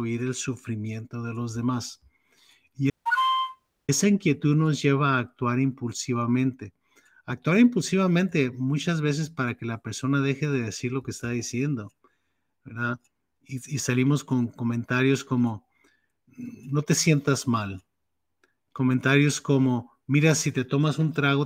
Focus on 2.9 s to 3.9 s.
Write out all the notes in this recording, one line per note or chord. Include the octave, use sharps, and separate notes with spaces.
A#5
F#6
C6